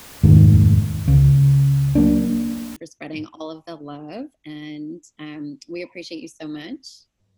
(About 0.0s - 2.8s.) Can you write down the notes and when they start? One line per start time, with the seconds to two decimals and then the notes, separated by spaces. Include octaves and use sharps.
0.23 F1 D#2 G#2 D#3
1.08 C#2
1.95 F#3 A#3 D4